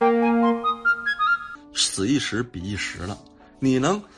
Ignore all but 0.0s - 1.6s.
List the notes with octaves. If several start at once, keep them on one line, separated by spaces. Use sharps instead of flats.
A#3 G5
G#5
C6
D#6
F6
G#6
D#6
F6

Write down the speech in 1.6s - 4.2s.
此一时彼一时了。你能